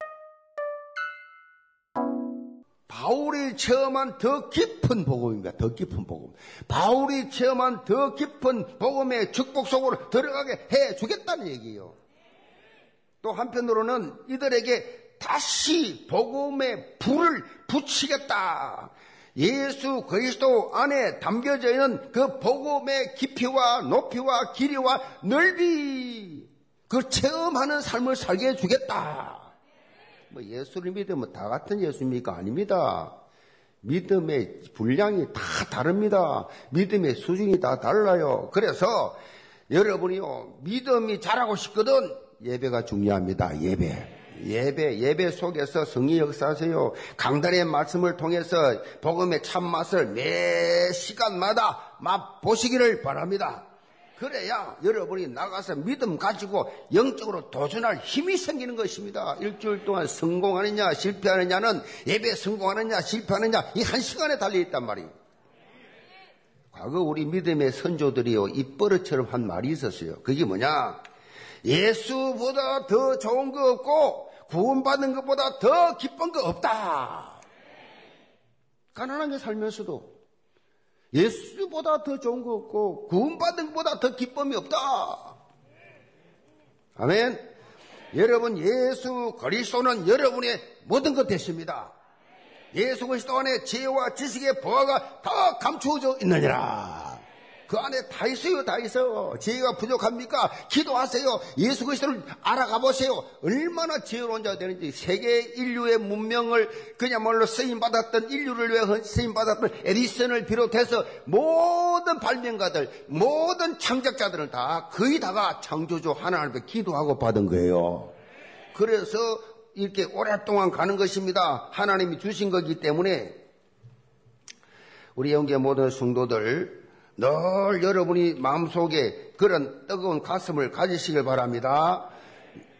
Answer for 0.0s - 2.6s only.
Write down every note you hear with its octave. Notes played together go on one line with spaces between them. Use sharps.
D#5
D5
E6 F#6 C7
B3 C#4 E4